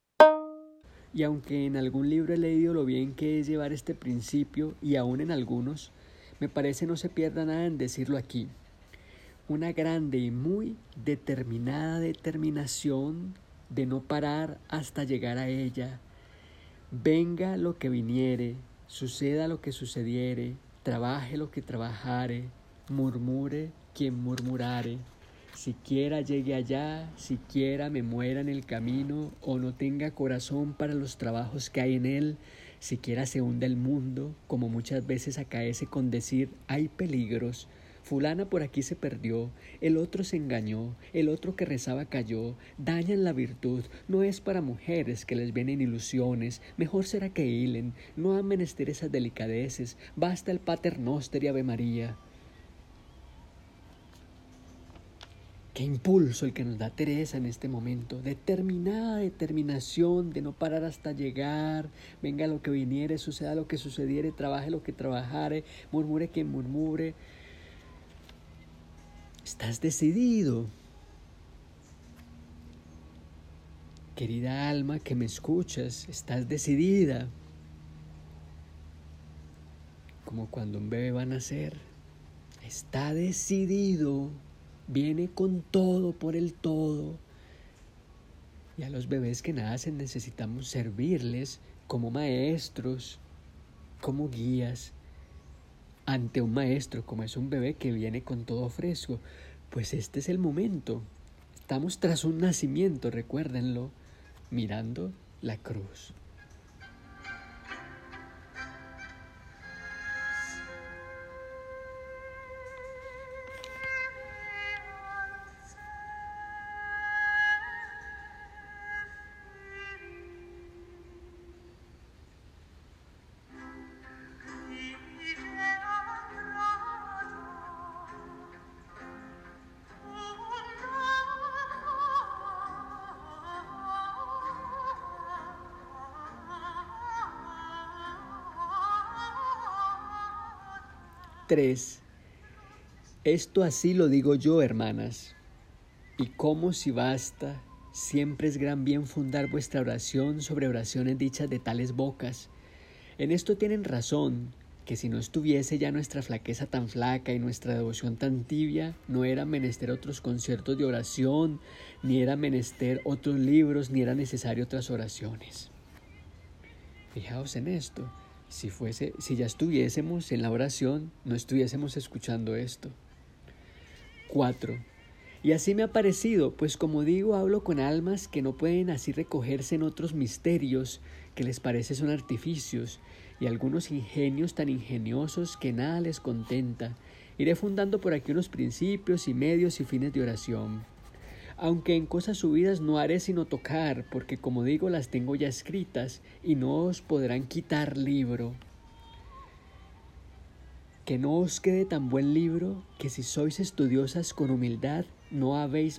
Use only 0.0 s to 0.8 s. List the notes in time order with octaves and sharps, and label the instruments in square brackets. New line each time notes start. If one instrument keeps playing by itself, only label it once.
[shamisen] D#4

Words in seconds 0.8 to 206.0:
y aunque en algún libro he leído lo bien que es llevar este principio, y aún en algunos, me parece no se pierda nada en decirlo aquí. Una grande y muy determinada determinación de no parar hasta llegar a ella. Venga lo que viniere, suceda lo que sucediere, trabaje lo que trabajare, murmure quien murmurare. Siquiera llegue allá, siquiera me muera en el camino o no tenga corazón para los trabajos que hay en él, siquiera se hunda el mundo, como muchas veces acaece con decir hay peligros. Fulana por aquí se perdió, el otro se engañó, el otro que rezaba cayó, dañan la virtud, no es para mujeres que les vienen ilusiones, mejor será que hilen, no han menester esas delicadeces, basta el pater noster y ave María. Qué impulso el que nos da Teresa en este momento. Determinada determinación de no parar hasta llegar. Venga lo que viniere, suceda lo que sucediere, trabaje lo que trabajare, murmure quien murmure. Estás decidido. Querida alma que me escuchas, estás decidida. Como cuando un bebé va a nacer. Está decidido viene con todo por el todo. Y a los bebés que nacen necesitamos servirles como maestros, como guías, ante un maestro, como es un bebé que viene con todo fresco. Pues este es el momento. Estamos tras un nacimiento, recuérdenlo, mirando la cruz. 3. Esto así lo digo yo, hermanas. Y como si basta, siempre es gran bien fundar vuestra oración sobre oraciones dichas de tales bocas. En esto tienen razón, que si no estuviese ya nuestra flaqueza tan flaca y nuestra devoción tan tibia, no era menester otros conciertos de oración, ni era menester otros libros, ni era necesario otras oraciones. Fijaos en esto. Si fuese, si ya estuviésemos en la oración, no estuviésemos escuchando esto. 4. Y así me ha parecido, pues como digo, hablo con almas que no pueden así recogerse en otros misterios que les parece son artificios, y algunos ingenios tan ingeniosos que nada les contenta. Iré fundando por aquí unos principios y medios y fines de oración aunque en cosas subidas no haré sino tocar, porque como digo las tengo ya escritas y no os podrán quitar libro. Que no os quede tan buen libro que si sois estudiosas con humildad no habéis